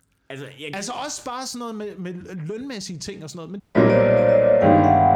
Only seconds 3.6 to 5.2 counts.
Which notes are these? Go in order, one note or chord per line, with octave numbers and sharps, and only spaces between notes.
B1 A#2 G3 A#3 C#5 D#5
C5 D5
C5 D5
C#5 D#5
G1 G2 D#3 G#3 F5 G5
E5 F#5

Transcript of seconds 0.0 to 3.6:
altså, jeg, Altså også bare sådan noget med, med lønmæssige ting og sådan noget, men